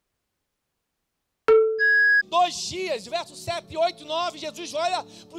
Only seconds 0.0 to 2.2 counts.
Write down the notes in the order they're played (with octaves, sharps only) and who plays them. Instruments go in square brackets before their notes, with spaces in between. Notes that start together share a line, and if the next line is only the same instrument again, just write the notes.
[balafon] A4
[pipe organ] G#6